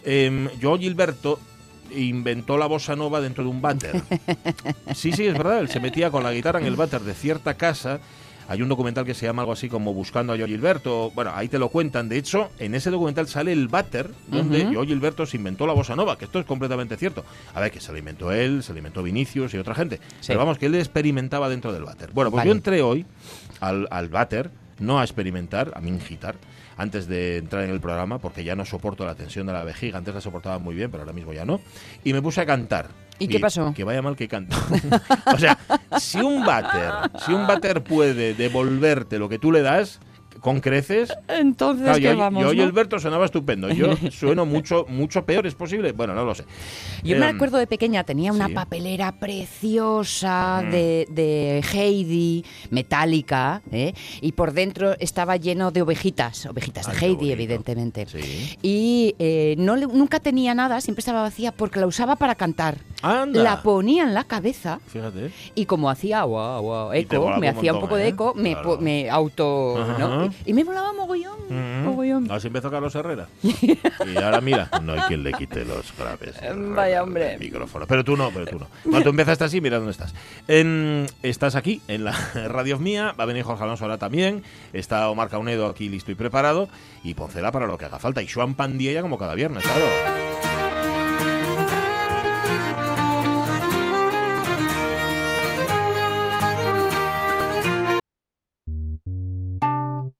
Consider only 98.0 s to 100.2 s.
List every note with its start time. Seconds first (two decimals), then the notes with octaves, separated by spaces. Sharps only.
98.67 D#2
99.06 F#2
99.62 C3 D4 A5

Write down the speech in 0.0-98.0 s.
Em, Joe Gilberto inventó la bossa nova dentro de un váter. Sí, sí, es verdad. Él se metía con la guitarra en el váter de cierta casa. Hay un documental que se llama algo así como Buscando a Joe Gilberto. Bueno, ahí te lo cuentan. De hecho, en ese documental sale el váter donde. Joe Gilberto se inventó la bossa nova, que esto es completamente cierto. A ver, que se lo inventó él, se lo inventó Vinicius y otra gente. Sí. Pero vamos, que él experimentaba dentro del váter. Bueno, pues Vale. yo entré hoy al, al váter, no a experimentar, a mingitar, antes de entrar en el programa, porque ya no soporto la tensión de la vejiga. Antes la soportaba muy bien, pero ahora mismo ya no. Y me puse a cantar. ¿Y qué pasó? Que vaya mal que canto. o sea, si un váter, si un váter puede devolverte lo que tú le das con creces, Entonces, claro, ¿qué yo, vamos? yo y no? Alberto sonaba estupendo. Yo sueno mucho, mucho peor, ¿es posible? Bueno, no lo sé. Yo me Em, acuerdo de pequeña, tenía una sí. papelera preciosa Mm. de, de Heidi, metálica, ¿eh? y por dentro estaba lleno de ovejitas, ovejitas Ay, de Heidi, evidentemente. Sí. Y eh, no le- nunca tenía nada, siempre estaba vacía porque la usaba para cantar. Anda. La ponía en la cabeza Fíjate. y como hacía guau, Y te eco, me hacía un poco de ¿eh? eco, me, Claro. me auto... Y, me volaba mogollón, Mm. mogollón. Así empezó Carlos Herrera. y ahora mira, no hay quien le quite los graves. Vaya, hombre. El micrófono. Pero tú no, pero tú no. Cuando tú empezaste así, mira dónde estás. En- estás aquí, en la radio mía. Va a venir Jorge Alonso ahora también. Está Omar Caunedo aquí listo y preparado. Y Poncela para lo que haga falta. Y Joan Pandiella como cada viernes, claro.